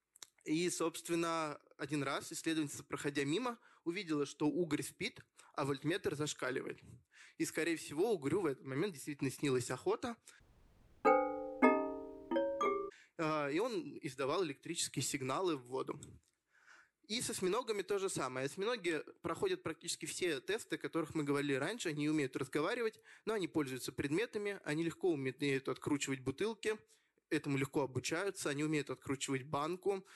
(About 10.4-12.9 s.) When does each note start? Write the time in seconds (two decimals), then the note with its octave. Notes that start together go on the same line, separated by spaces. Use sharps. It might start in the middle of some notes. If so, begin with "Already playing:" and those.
11.05 D4 A4 B4 C5 G5
11.62 C#4 D#4 G4 A4 D#5 A#5
12.31 E4 C#5
12.61 G4 G#4 D6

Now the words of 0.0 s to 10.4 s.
И, собственно, один раз исследовательница, проходя мимо, увидела, что угорь спит, а вольтметр зашкаливает. И, скорее всего, угрю в этот момент действительно снилась охота,